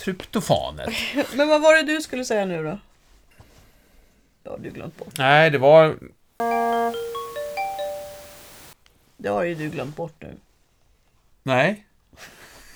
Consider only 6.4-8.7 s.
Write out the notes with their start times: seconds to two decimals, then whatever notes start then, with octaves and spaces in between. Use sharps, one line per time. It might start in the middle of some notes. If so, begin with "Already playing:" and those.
Already playing: A#3
6.51 G5
6.73 A#4
6.94 A#4
7.15 C#6
7.36 D5
7.57 G5
7.79 D5